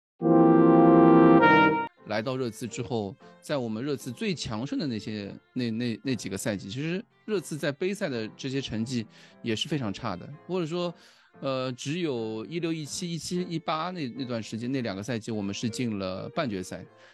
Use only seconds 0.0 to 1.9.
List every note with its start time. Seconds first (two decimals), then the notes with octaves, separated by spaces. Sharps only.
0.22 E3 F3 A#3 C4 F4 G4
1.40 C2 G2 D#3 A#4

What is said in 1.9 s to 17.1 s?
来到热刺之后，在我们热刺最强盛的那些那那那几个赛季，其实热刺在杯赛的这些成绩也是非常差的，或者说。呃，只有一六一七一七一八那那段时间那两个赛季，我们是进了半决赛，